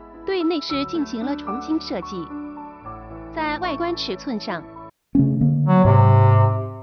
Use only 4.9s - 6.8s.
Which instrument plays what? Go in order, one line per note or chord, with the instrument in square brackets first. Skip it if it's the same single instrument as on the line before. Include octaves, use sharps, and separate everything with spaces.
[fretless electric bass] C#3 A3 C#4
D3 A#3
[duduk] F#3
[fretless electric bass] G#2 [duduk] C3